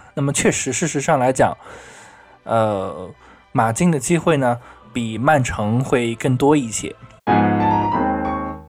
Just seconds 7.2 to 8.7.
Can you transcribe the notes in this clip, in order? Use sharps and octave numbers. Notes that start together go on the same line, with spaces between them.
G#2 F3 G#3 B3 G#5
A5
A#5
A#5
D#2 D#3 G#3 C4 B5
C#6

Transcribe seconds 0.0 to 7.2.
那么确实，事实上来讲，呃，马竞的机会呢比曼城会更多一些。